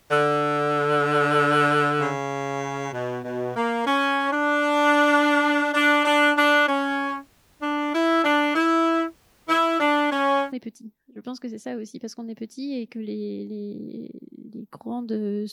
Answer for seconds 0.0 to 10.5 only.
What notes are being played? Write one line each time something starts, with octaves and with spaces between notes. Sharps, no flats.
D3
C#3
B2
B2
A#3
C#4
D4
D4
D4
D4
C#4
D4
E4
D4
E4
E4
D4
C#4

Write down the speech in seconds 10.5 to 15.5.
est petit. Je pense que c'est ça aussi parce qu'on est petit et que les les, les grandes